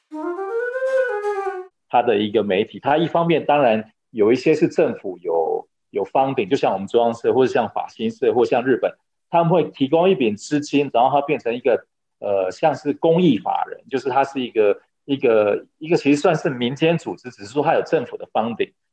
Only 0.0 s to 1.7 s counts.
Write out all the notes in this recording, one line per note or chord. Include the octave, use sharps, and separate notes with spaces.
D#4
F4
G4
A#4
B4
C5
C5
B4
G#4
G#4
G4
F#4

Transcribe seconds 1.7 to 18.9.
它的一个媒体。它一方面当然有一些是政府有有 funding，就像我们中央社或者像法新社或像日本，他们会提供一笔资金，然后它变成一个。呃，像是公益法人，就是它是一个一个一个，其实算是民间组织，只是说它有政府的 funding